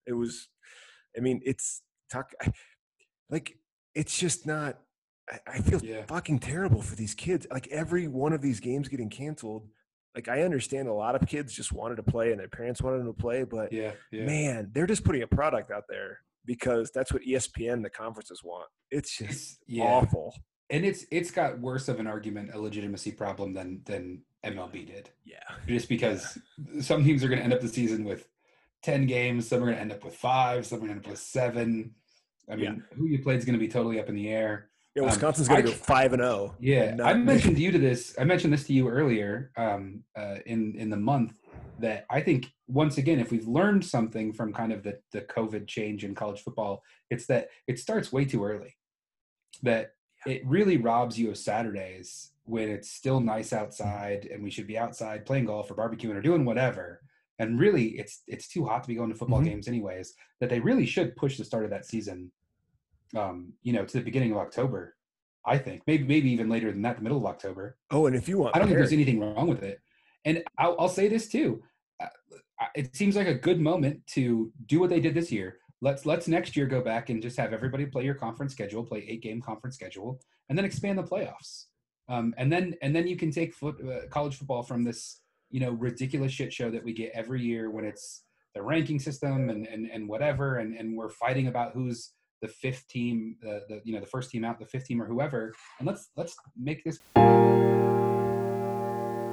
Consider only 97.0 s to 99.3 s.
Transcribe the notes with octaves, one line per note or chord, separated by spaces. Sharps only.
A#2 G3 A#3 F5 G#5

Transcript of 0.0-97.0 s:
It was, I mean, it's talk, like, it's just not, I, I feel Yeah. fucking terrible for these kids. Like every one of these games getting canceled. Like I understand a lot of kids just wanted to play and their parents wanted them to play, but Yeah, yeah. man, they're just putting a product out there because that's what ESPN, the conferences want. It's just yeah. awful. And it's it's got worse of an argument, a legitimacy problem than than MLB did. Yeah. Just because some teams are going to end up the season with 10 games, some are going to end up with 5, some are going to end up with 7. I mean, who you played is going to be totally up in the air. Yeah, Um, Wisconsin's going to go five and zero. Yeah, and I mentioned you to this. I mentioned this to you earlier um, uh, in in the month that I think once again, if we've learned something from kind of the the COVID change in college football, it's that it starts way too early. That it really robs you of Saturdays when it's still nice outside and we should be outside playing golf or barbecuing or doing whatever. And really, it's it's too hot to be going to football Mhm. games anyways. That they really should push the start of that season, um, you know, to the beginning of October. I think maybe maybe even later than that, the middle of October. Oh, and if you want, I don't think there's anything wrong with it. And I'll, I'll say this too: uh, it seems like a good moment to do what they did this year. Let's let's next year go back and just have everybody play your conference schedule, play eight game conference schedule, and then expand the playoffs. Um, and then and then you can take foot, uh, college football from this you know ridiculous shit show that we get every year when it's the ranking system and and, and whatever, and, and we're fighting about who's the fifth team, the, the you know the first team out, the fifth team or whoever, and let's let's make this